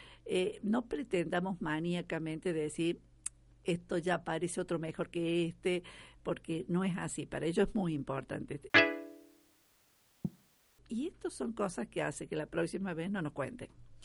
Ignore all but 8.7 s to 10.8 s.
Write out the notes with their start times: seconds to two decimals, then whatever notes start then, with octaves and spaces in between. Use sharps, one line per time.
8.74 D4 E4 G#4 B4 E5